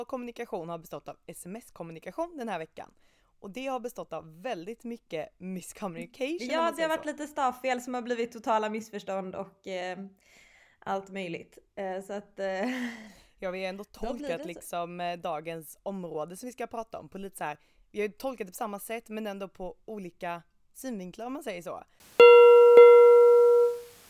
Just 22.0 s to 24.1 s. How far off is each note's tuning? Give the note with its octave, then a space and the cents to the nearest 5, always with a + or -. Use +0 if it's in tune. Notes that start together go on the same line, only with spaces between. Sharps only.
A#4 +45
A#4 +45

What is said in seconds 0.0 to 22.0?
kommunikation har bestått av sms-kommunikation den här veckan. Och det har bestått av väldigt mycket miscommunication. om Ja, det har varit så. lite stavfel som har blivit totala missförstånd och eh, allt möjligt. Eh, så att... Eh, Ja, vi har ändå tolkat liksom eh, dagens område som vi ska prata om på lite så här. Vi har tolkat det på samma sätt men ändå på olika synvinklar om man säger så.